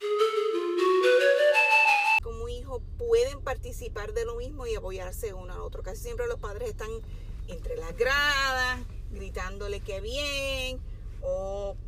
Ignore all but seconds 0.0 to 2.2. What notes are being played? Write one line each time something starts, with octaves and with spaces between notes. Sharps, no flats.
G#4
A4
G#4
F4
F#4
B4
C#5
D5
A5
A5
G#5
A5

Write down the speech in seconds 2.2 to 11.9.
como hijo pueden participar de lo mismo y apoyarse uno al otro. Casi siempre los padres están entre las gradas, gritándole que bien, o